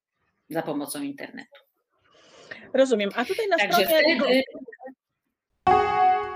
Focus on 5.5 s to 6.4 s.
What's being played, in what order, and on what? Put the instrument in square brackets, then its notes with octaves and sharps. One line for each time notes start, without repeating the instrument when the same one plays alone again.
[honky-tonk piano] F#4 G#4